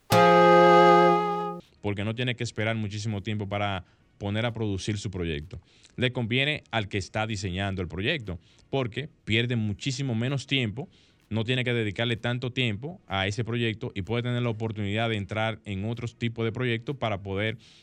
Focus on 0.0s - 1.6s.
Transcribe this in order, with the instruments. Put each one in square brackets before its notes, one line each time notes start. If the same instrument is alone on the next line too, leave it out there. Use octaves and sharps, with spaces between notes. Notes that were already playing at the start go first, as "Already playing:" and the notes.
[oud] F3 [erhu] G#4 [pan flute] C5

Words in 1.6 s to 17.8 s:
porque no tiene que esperar muchísimo tiempo para poner a producir su proyecto. Le conviene al que está diseñando el proyecto, porque pierde muchísimo menos tiempo, no tiene que dedicarle tanto tiempo a ese proyecto y puede tener la oportunidad de entrar en otros tipos de proyectos para poder